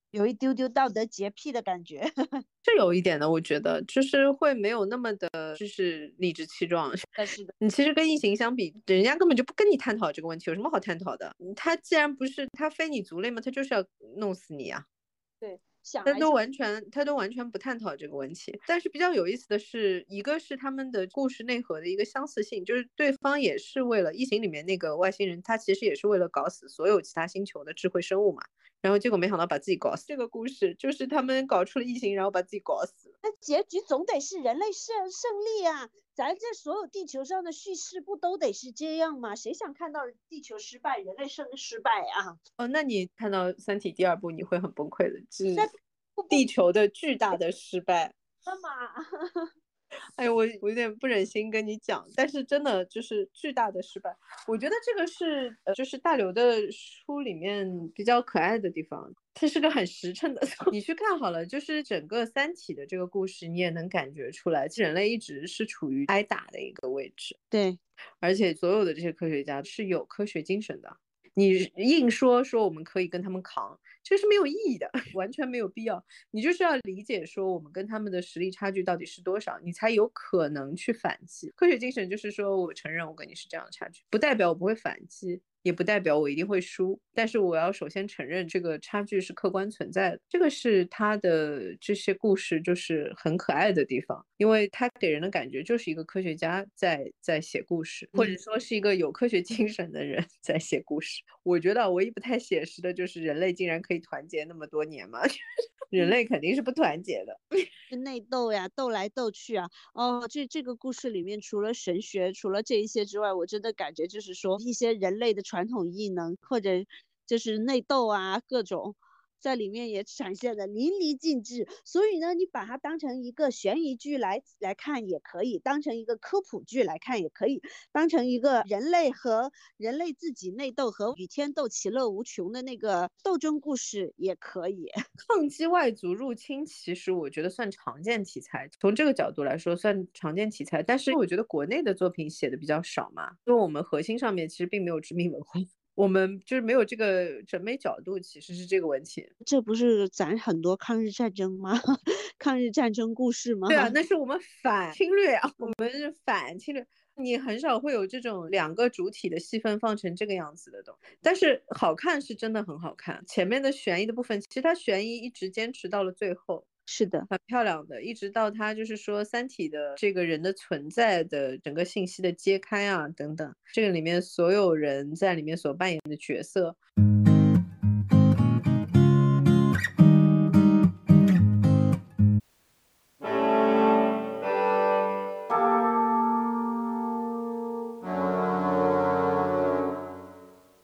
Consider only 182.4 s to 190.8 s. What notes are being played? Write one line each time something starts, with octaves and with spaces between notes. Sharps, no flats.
A2 D3 G3 A3 C#4
G3 D4 G4 A4 B4
A#3 G4 A4
F#2 D3 F#3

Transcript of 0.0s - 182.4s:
有一丢丢道德洁癖的感觉，是有一点的，我觉得就是会没有那么的，就是理直气壮。但 是的，你其实跟异形相比，人家根本就不跟你探讨这个问题，有什么好探讨的？他既然不是他非你族类嘛，他就是要弄死你啊。对，他都完全他都完全不探讨这个问题。但是比较有意思的是，一个是他们的故事内核的一个相似性，就是对方也是为了异形里面那个外星人，他其实也是为了搞死所有其他星球的智慧生物嘛。然后结果没想到把自己搞死。这个故事就是他们搞出了异形，然后把自己搞死了。那结局总得是人类胜胜利啊！咱这所有地球上的叙事不都得是这样吗？谁想看到地球失败，人类胜失败啊？哦，那你看到《三体》第二部你会很崩溃的，是地球的巨大的失败。妈妈，哎，我我有点不忍心跟你讲，但是真的就是巨大的失败。我觉得这个是呃，就是大刘的书里面比较可爱的地方，他是个很实诚的。你去看好了，就是整个《三体》的这个故事，你也能感觉出来，人类一直是处于挨打的一个位置。对，而且所有的这些科学家是有科学精神的。你硬说说我们可以跟他们扛，这是没有意义的， 完全没有必要。你就是要理解说我们跟他们的实力差距到底是多少，你才有可能去反击。科学精神就是说我承认我跟你是这样的差距，不代表我不会反击。也不代表我一定会输，但是我要首先承认这个差距是客观存在的。这个是他的这些故事就是很可爱的地方，因为他给人的感觉就是一个科学家在在写故事，或者说是一个有科学精神的人在写故事。我觉得唯一不太写实的就是人类竟然可以团结那么多年嘛。人类肯定是不团结的，内斗呀，斗来斗去啊。哦，这这个故事里面除了神学，除了这一些之外，我真的感觉就是说一些人类的传统异能，或者就是内斗啊，各种。在里面也展现的淋漓尽致，所以呢，你把它当成一个悬疑剧来来看也可以，当成一个科普剧来看也可以，当成一个人类和人类自己内斗和与天斗其乐无穷的那个斗争故事也可以。抗击外族入侵，其实我觉得算常见题材，从这个角度来说算常见题材，但是我觉得国内的作品写的比较少嘛，因为我们核心上面其实并没有殖民文化。我们就是没有这个审美角度，其实是这个问题。这不是咱很多抗日战争吗？抗日战争故事吗？对啊，那是我们反侵略啊，我们是反侵略。你很少会有这种两个主体的戏份放成这个样子的东西，但是好看是真的很好看。前面的悬疑的部分，其实它悬疑一直坚持到了最后。是的，很漂亮的，一直到他就是说《三体》的这个人的存在的整个信息的揭开啊等等，这个里面所有人在里面所扮演的角色。